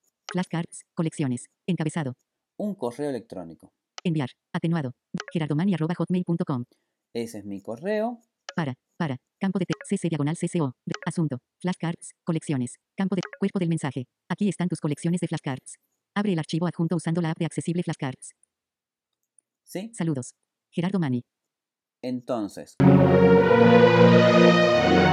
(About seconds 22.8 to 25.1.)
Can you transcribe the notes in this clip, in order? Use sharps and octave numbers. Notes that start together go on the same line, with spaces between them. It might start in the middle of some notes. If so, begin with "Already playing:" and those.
Already playing: F2 C#3 F#3
A#4
A#2 F3 B4
D#5
F2 D#3 F#3 F#5